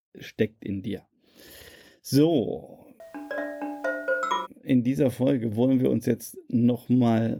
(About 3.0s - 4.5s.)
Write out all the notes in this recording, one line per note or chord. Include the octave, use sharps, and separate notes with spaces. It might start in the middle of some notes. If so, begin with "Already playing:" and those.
Already playing: E5
D4
D5
D4 E5
D4
C5 E5
C5
E6
F4 D6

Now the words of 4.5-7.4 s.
in dieser Folge wollen wir uns jetzt nochmal